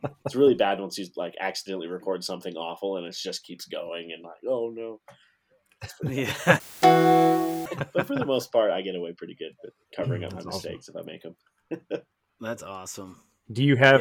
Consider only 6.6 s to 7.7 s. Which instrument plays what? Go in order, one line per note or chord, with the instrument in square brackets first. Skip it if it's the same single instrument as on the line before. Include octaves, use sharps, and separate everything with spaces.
[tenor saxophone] E3 [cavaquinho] F#4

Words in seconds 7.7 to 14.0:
but for the most part, I get away pretty good with covering up my mistakes if I make them. that's awesome. Do you have?